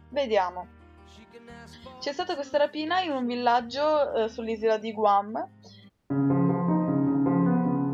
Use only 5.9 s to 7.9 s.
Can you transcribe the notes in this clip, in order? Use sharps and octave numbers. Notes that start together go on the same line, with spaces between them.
C#3
F3
F3
D#4
C#3
C#3
F3
B3
C#3